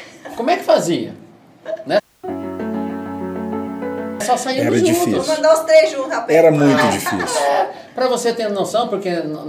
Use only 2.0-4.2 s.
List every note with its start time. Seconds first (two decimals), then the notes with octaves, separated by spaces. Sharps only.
2.23 F#4
2.28 F#2 E4
2.43 F#3
2.59 A3
2.74 F#2
2.89 F#2
3.05 F#2
3.20 F#3
3.36 A3
3.52 F#2 A4
3.67 F#2
3.82 F#2 B4
3.97 A3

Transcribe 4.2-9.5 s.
Só saímos Era juntos. difícil. Vou mandar os três juntos, rapaz. Era muito difícil. Para você ter noção, porque